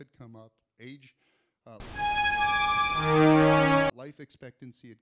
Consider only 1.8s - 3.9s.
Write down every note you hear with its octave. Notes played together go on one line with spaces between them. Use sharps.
G#5
D6
D#3
C#4